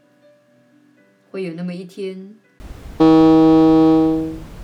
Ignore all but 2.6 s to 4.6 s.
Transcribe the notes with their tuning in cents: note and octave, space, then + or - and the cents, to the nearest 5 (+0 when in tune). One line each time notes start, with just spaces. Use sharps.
D#3 +45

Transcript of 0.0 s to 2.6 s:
会有那么一天，